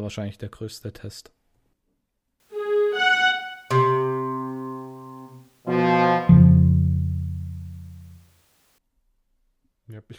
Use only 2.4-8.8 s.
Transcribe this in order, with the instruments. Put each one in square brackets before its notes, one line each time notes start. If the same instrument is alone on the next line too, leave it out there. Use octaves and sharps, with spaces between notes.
[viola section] G#4
F#5
[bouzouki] C3
[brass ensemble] B2 F3
[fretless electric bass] F2 C#3 F3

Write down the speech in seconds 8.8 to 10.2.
Ja, ich